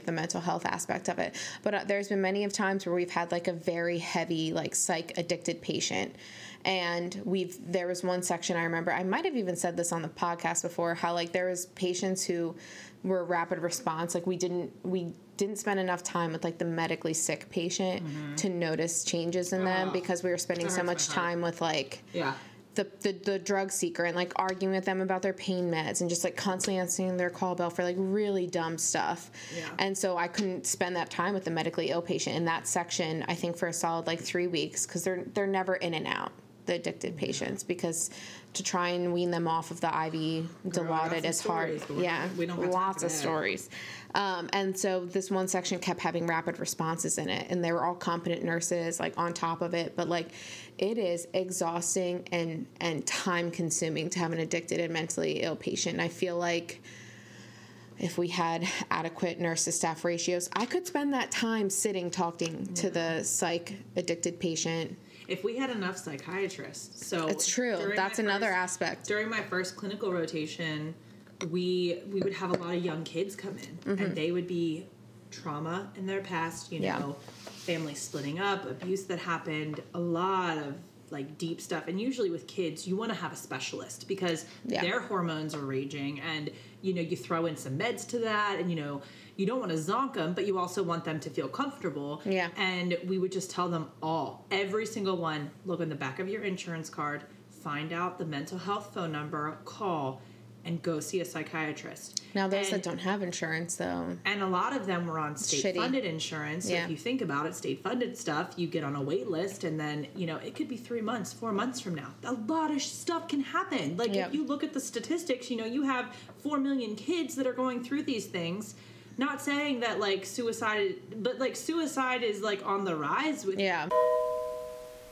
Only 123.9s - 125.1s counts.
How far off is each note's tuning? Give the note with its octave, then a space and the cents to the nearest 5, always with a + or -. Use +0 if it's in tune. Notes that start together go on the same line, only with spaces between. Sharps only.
B4 +0 D#5 +0 B5 +35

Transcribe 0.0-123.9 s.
the mental health aspect of it. But uh, there's been many of times where we've had like a very heavy like psych addicted patient. And we've there was one section i remember i might have even said this on the podcast before how like there was patients who were rapid response like we didn't we didn't spend enough time with like the medically sick patient to notice changes in them Oh, because we were spending so much time with like Yeah. the, the the drug seeker and like arguing with them about their pain meds and just like constantly answering their call bell for like really dumb stuff. Yeah. And so I couldn't spend that time with the medically ill patient in that section. I think for a solid like three weeks because they're they're never in and out the addicted patients because to try and wean them off of the IV Dilaudid is hard. stories, Yeah, we don't lots of that. stories. Um, and so this one section kept having rapid responses in it, and they were all competent nurses, like on top of it. But like, it is exhausting and and time consuming to have an addicted and mentally ill patient. And I feel like if we had adequate nurse to staff ratios, I could spend that time sitting talking to the psych addicted patient. If we had enough psychiatrists, so It's true. That's another first- aspect. During my first clinical rotation, we we would have a lot of young kids come in, and they would be trauma in their past. You Mm-hmm. Yeah. know, family splitting up, abuse that happened, a lot of like deep stuff. And usually with kids, you want to have a specialist because Yeah. their hormones are raging, and you know you throw in some meds to that, and you know you don't want to zonk them, but you also want them to feel comfortable. Yeah. And we would just tell them all, every single one, look on the back of your insurance card, find out the mental health phone number, call, and go see a psychiatrist. Now those and, that don't have insurance, though, and a lot of them were on state Shitty. funded insurance. So Yeah. if you think about it, state funded stuff, you get on a wait list and then, you know, it could be three months, four months from now. A lot of stuff can happen. Like Yep. if you look at the statistics, you know, you have four million kids that are going through these things. Not saying that like suicide, but like suicide is like on the rise with Yeah.